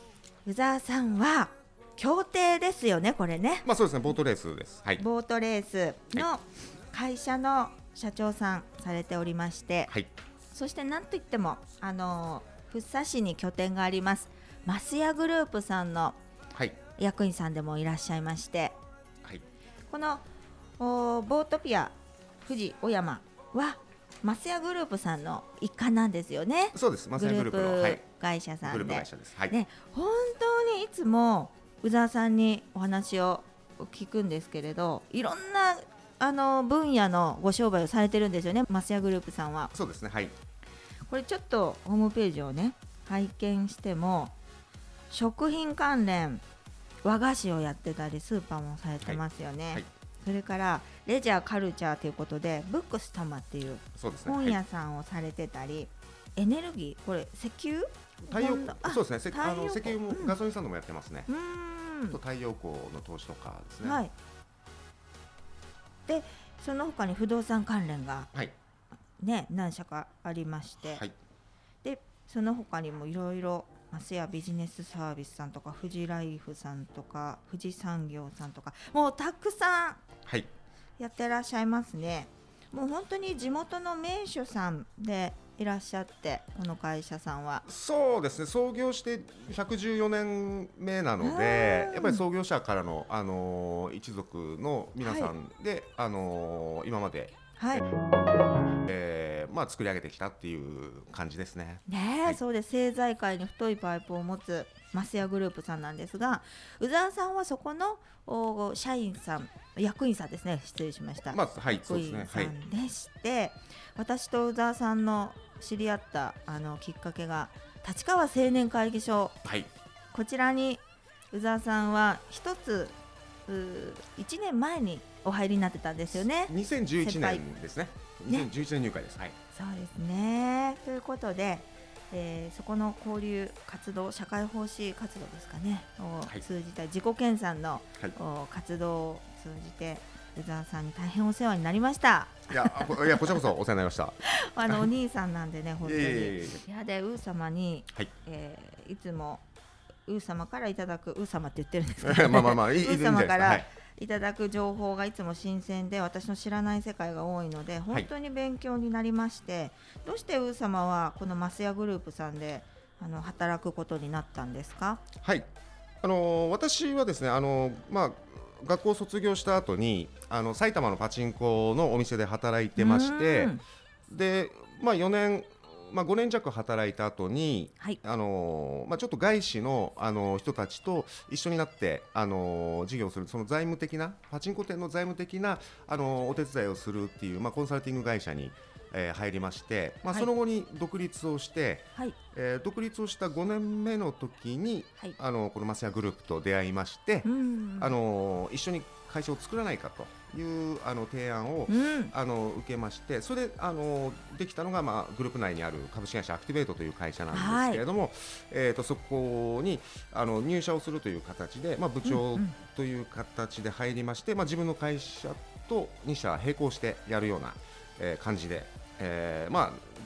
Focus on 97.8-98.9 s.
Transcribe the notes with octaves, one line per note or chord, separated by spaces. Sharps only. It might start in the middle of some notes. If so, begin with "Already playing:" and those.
Already playing: F#2 C#5
E3
F#2 C#5
D#5
E3
C#5
C#2